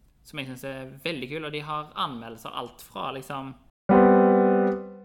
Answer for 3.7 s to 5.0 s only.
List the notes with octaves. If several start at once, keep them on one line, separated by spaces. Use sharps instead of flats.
G3 B3 C4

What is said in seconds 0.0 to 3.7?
som jeg syns er veldig kul. Og de har anmeldelser alt fra liksom